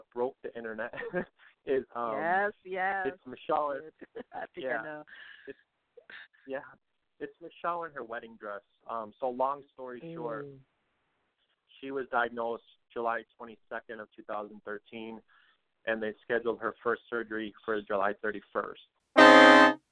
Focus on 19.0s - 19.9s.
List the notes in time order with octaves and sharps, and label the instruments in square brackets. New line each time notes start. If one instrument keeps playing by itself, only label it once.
[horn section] C#3 C4 C#4 D#4 C5 A5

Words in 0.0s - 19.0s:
It broke the internet. is um, yes, yes. It's Michelle. I think yeah, I know. It's, yeah, it's Michelle in her wedding dress. Um, so long story short, Mm. she was diagnosed July 22nd of 2013, and they scheduled her first surgery for July 31st.